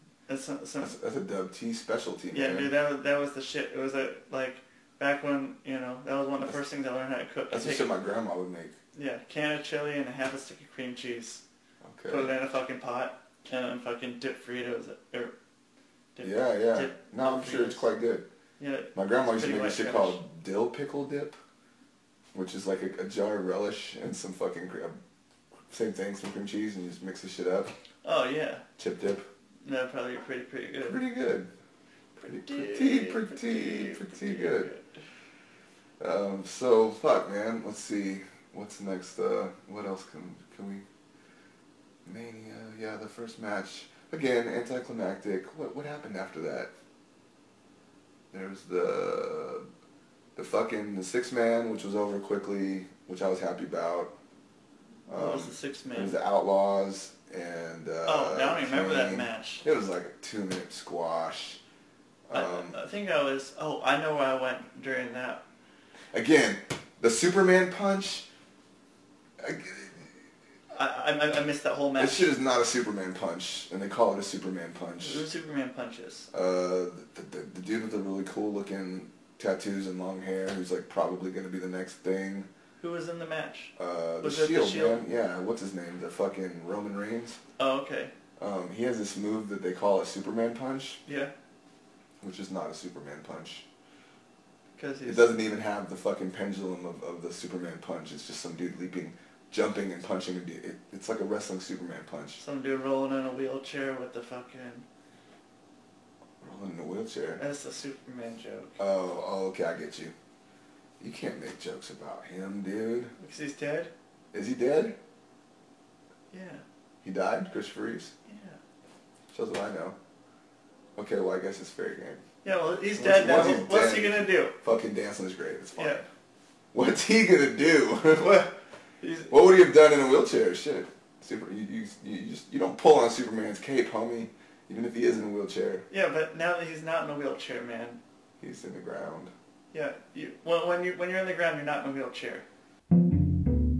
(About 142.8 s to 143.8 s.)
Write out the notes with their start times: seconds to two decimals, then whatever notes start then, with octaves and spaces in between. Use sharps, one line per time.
142.91 F3 B3
143.11 F1 F2 C#3 D4
143.46 D1 D2 A3 B3